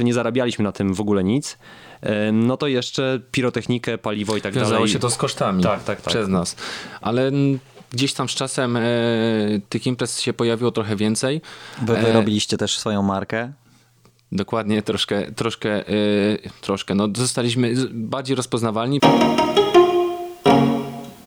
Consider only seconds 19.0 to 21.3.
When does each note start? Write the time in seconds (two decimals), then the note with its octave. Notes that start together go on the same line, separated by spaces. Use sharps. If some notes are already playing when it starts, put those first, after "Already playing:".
19.03 D#3 A#3 C#4 D#4
19.21 D#4
19.38 D#4
19.57 G#4
19.75 F4
20.46 C#3 A#3 C#4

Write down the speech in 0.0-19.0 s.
nie zarabialiśmy na tym w ogóle nic, e, no to jeszcze pirotechnikę, paliwo i tak Wiązało dalej. się to z kosztami tak, tak, tak. przez nas. Ale gdzieś tam z czasem e, tych imprez się pojawiło trochę więcej. Wy e, wyrobiliście też swoją markę? Dokładnie, troszkę, troszkę, e, troszkę. No, zostaliśmy bardziej rozpoznawalni,